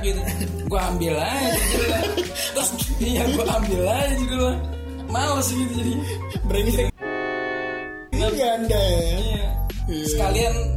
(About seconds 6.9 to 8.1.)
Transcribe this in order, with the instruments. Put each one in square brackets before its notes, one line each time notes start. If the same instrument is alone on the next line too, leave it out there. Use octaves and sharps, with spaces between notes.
[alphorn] C3 [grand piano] D#4 G#4 [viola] F#4 [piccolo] A6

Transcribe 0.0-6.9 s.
gitu. Gue ambil aja judulnya. Terus iya gue ambil aja judulnya. Males gitu jadi. Brengsek